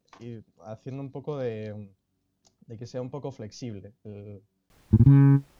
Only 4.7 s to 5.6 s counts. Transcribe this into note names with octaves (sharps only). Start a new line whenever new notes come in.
A2
A#2
C#3